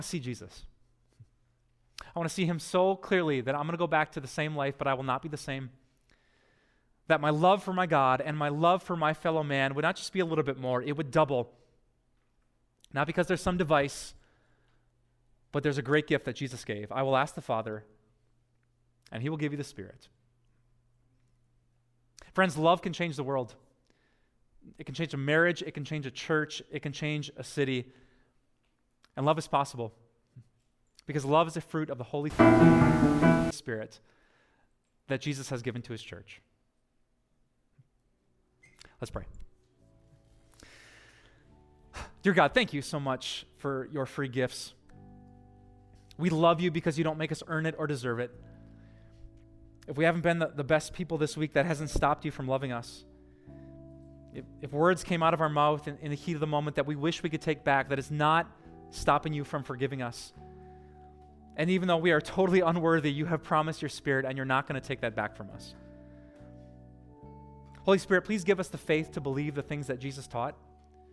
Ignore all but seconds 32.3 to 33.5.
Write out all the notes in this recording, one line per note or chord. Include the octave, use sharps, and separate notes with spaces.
A#1 E4
E3
D#2
D3
E3 E4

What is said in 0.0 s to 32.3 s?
to see Jesus. I want to see him so clearly that I'm going to go back to the same life, but I will not be the same that my love for my God and my love for my fellow man would not just be a little bit more, it would double. Not because there's some device, but there's a great gift that Jesus gave. I will ask the Father, and He will give you the Spirit. Friends, love can change the world. It can change a marriage, it can change a church, it can change a city. And love is possible because love is a fruit of the Holy